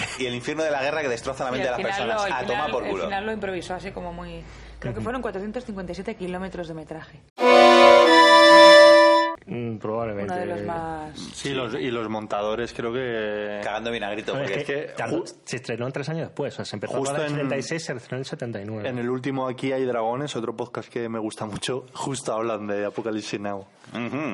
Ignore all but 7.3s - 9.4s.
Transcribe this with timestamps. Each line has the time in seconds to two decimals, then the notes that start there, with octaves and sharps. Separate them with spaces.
7.42 B3 F4 B4 C#5 D5 F#5
8.09 E4 D5 B5 A6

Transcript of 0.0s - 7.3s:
y el infierno de la guerra que destroza la Sí, mente de las personas. lo- a tomar por culo. Al final lo improvisó así como muy... Creo que fueron 457 kilómetros de metraje.